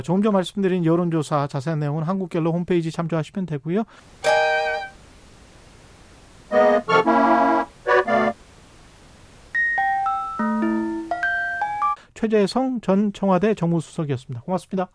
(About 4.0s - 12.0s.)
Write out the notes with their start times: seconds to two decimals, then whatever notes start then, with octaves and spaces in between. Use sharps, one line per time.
4.24 A#3 D#5 G5 G#5
6.52 G#3 A#3 B3 D#5
6.89 C3 D#3 F3 A4 C#6 F6
7.06 A#3 C#4 E4
7.87 F#4 B4 C#5 D5
8.07 D2 B2 A3 B3 D5 F5
9.55 A#6
9.78 G5
10.06 E6
10.39 A3
10.62 E4
11.11 F5
11.23 G6
11.62 G#5
11.82 D6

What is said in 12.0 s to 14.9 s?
최재성 전 청와대 정무수석이었습니다. 고맙습니다.